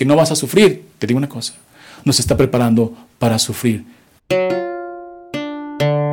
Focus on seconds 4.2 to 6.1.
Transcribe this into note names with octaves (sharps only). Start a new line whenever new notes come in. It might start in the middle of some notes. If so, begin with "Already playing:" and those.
F#3
F4
D4
D3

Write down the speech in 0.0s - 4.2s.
que no vas a sufrir, te digo una cosa, nos está preparando para sufrir